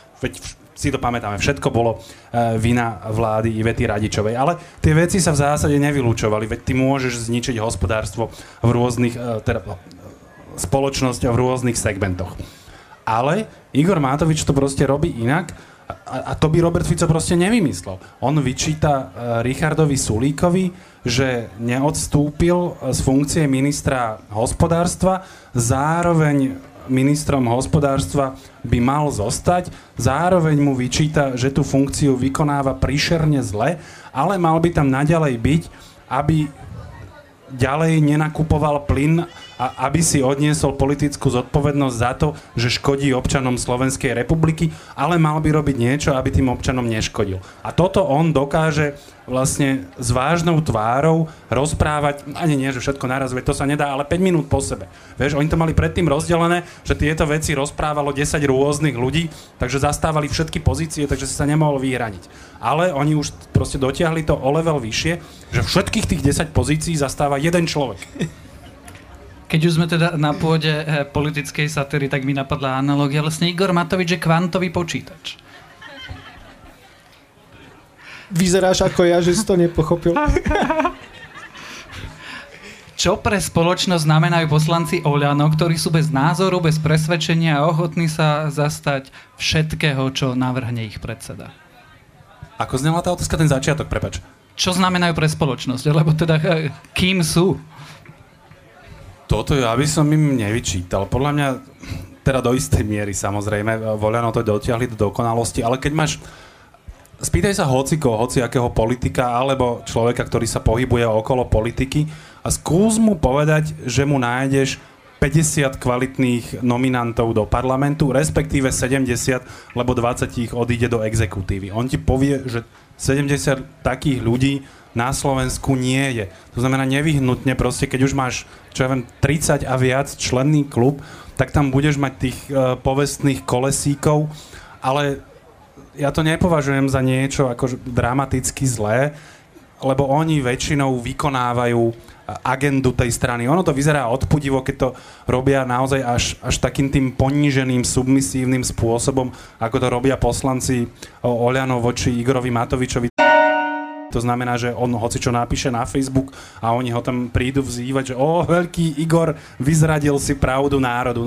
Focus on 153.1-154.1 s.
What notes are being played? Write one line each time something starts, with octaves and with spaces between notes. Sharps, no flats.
D4 D#5 F#5 A#5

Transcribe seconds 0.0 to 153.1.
veď si to pamätáme, všetko bolo uh, vina vlády Ivety Radičovej. Ale tie veci sa v zásade nevylúčovali, veď ty môžeš zničiť hospodárstvo v rôznych, teda spoločnosť v rôznych segmentoch. Ale Igor Mátovič to proste robí inak a, a to by Robert Fico proste nevymyslel. On vyčíta uh, Richardovi Sulíkovi, že neodstúpil z funkcie ministra hospodárstva, zároveň ministrom hospodárstva by mal zostať, zároveň mu vyčíta, že tú funkciu vykonáva príšerne zle, ale mal by tam naďalej byť, aby ďalej nenakupoval plyn a aby si odniesol politickú zodpovednosť za to, že škodí občanom Slovenskej republiky, ale mal by robiť niečo, aby tým občanom neškodil. A toto on dokáže vlastne s vážnou tvárou rozprávať, ani nie, že všetko naraz, veď to sa nedá, ale 5 minút po sebe. Vieš, oni to mali predtým rozdelené, že tieto veci rozprávalo 10 rôznych ľudí, takže zastávali všetky pozície, takže si sa nemohol vyhraniť. Ale oni už proste dotiahli to o level vyššie, že všetkých tých 10 pozícií zastáva jeden človek. Keď už sme teda na pôde eh, politickej satíry, tak mi napadla analogia. Vlastne Igor Matovič je kvantový počítač. Vyzeráš ako ja, že si to nepochopil. Čo pre spoločnosť znamenajú poslanci Oľano, ktorí sú bez názoru, bez presvedčenia a ochotní sa zastať všetkého, čo navrhne ich predseda? Ako znela tá otázka ten začiatok, prepač? Čo znamenajú pre spoločnosť? Lebo teda eh, kým sú? Toto ja by som im nevyčítal. Podľa mňa, teda do istej miery samozrejme, Voľano to dotiahli do dokonalosti, ale keď máš Spýtaj sa hociko, hoci akého politika alebo človeka, ktorý sa pohybuje okolo politiky a skús mu povedať, že mu nájdeš 50 kvalitných nominantov do parlamentu, respektíve 70, lebo 20 ich odíde do exekutívy. On ti povie, že 70 takých ľudí na Slovensku nie je. To znamená nevyhnutne proste, keď už máš, čo ja viem, 30 a viac členný klub, tak tam budeš mať tých uh, povestných kolesíkov, ale ja to nepovažujem za niečo ako dramaticky zlé, lebo oni väčšinou vykonávajú agendu tej strany. Ono to vyzerá odpudivo, keď to robia naozaj až, až takým tým poníženým, submisívnym spôsobom, ako to robia poslanci Oľano voči Igorovi Matovičovi.